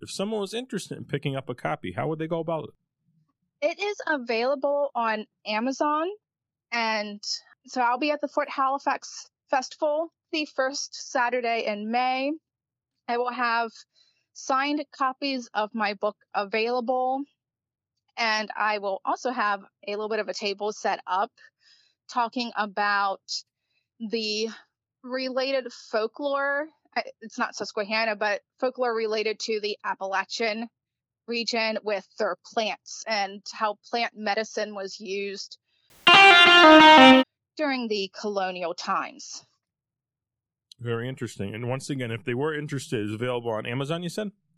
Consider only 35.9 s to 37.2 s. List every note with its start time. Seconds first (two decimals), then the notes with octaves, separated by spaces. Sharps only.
36.08 F4
36.14 G4
36.31 F4
36.47 F4
36.63 D#4
36.80 D#4
36.98 C4